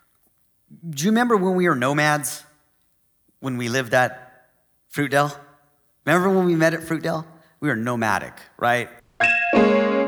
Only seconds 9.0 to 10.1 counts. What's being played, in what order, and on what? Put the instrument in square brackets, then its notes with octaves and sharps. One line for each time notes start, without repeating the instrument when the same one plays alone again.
[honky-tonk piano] F5 G#6 A#6 D#7 E7
G#3 A#3 C#4